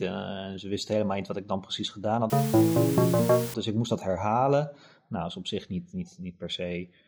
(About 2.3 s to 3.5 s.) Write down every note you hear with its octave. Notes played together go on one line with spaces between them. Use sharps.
C#3 A3
A2 E3
A#2 C#3
B2 F3
A#2
A#3
B2